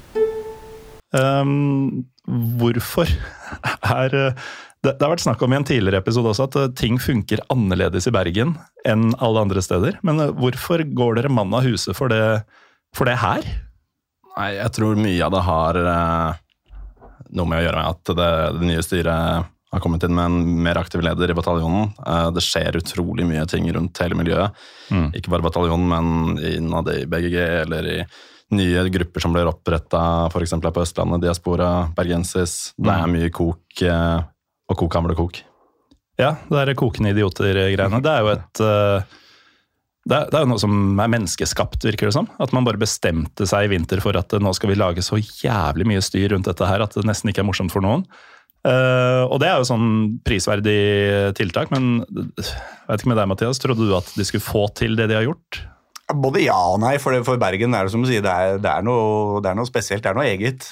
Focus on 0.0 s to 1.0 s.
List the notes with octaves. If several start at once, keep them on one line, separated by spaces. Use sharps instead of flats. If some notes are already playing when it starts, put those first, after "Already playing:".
A4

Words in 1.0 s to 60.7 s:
Um, hvorfor er uh, det, det har vært snakk om i en tidligere episode også at uh, ting funker annerledes i Bergen enn alle andre steder. Men hvorfor går dere mann av huset for det, for det her? Nei, jeg tror mye av det har eh, noe med å gjøre med at det, det nye styret har kommet inn med en mer aktiv leder i bataljonen. Eh, det skjer utrolig mye ting rundt hele miljøet. Mm. Ikke bare bataljonen, men innad i BGG eller i nye grupper som blir oppretta f.eks. på Østlandet, Diaspora, Bergensis. Det er mye kok, eh, og kok og kok. Ja, det er kokende idioter-greiene. Det er jo et uh, det er, det er noe som er menneskeskapt, virker det som. At man bare bestemte seg i vinter for at nå skal vi lage så jævlig mye styr rundt dette her at det nesten ikke er morsomt for noen. Uh, og det er jo sånn prisverdig tiltak, men vet ikke med deg, Mathias. Trodde du at de skulle få til det de har gjort? Både ja og nei, for, det, for Bergen er det som du sier, det er, det, er noe, det er noe spesielt, det er noe eget.